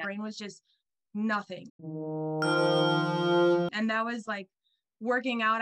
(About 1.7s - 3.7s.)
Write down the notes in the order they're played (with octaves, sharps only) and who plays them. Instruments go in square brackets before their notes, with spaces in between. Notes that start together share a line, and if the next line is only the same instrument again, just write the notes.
[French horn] D#3
[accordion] F3 [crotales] F6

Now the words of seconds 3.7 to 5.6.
And that was like working out.